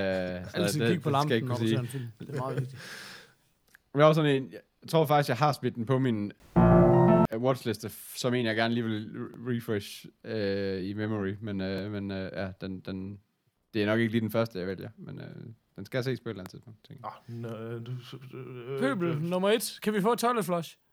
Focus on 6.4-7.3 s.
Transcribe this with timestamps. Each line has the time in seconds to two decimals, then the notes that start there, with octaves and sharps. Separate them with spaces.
6.56 A#1
6.71 C3
6.93 A#5
7.08 A3